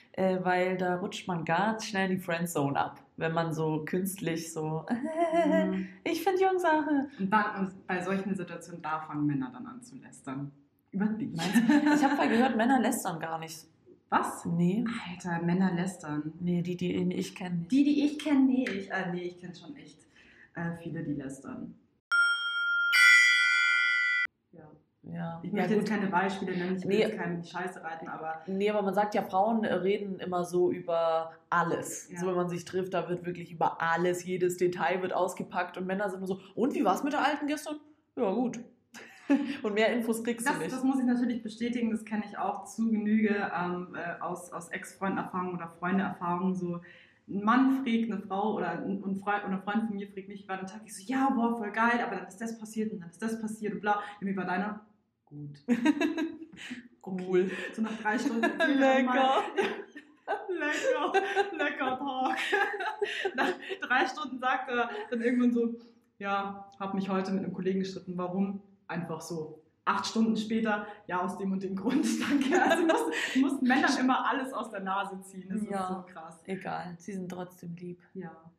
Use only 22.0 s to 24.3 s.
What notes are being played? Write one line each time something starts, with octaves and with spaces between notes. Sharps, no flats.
F6
F6 F#6 B6 C7 D7 F#7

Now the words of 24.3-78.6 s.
Ja. Ja, Ich ja, möchte gut. jetzt keine Beispiele nennen, ich will Nee. jetzt keinem in die Scheiße reiten, aber Nee, aber man sagt ja, Frauen reden immer so über alles. Ja. So, wenn man sich trifft, da wird wirklich über alles, jedes Detail wird ausgepackt und Männer sind nur so, und wie war's mit der Alten gestern? Ja, gut. und mehr Infos kriegst das, du nicht. das muss ich natürlich bestätigen, das kenne ich auch zu Genüge ähm, äh, aus, aus Ex-Freund-Erfahrungen oder Freunde-Erfahrungen. So, ein Mann fragt eine Frau oder ein, ein Freund, oder ein Freund von mir fragt mich über den Tag, ich so, ja, boah, voll geil, aber dann ist das passiert und dann ist das passiert und bla. Und wie war deiner? Gut. Cool. So nach drei Stunden. er Lecker. Lecker, lecker Talk. Nach drei Stunden sagt er dann irgendwann so, ja, hab mich heute mit einem Kollegen gestritten. Warum? Einfach so. Acht Stunden später, ja, aus dem und dem Grund, danke. Also muss, muss Männern immer alles aus der Nase ziehen. Das Ja. ist so krass. Egal, sie sind trotzdem lieb. Ja.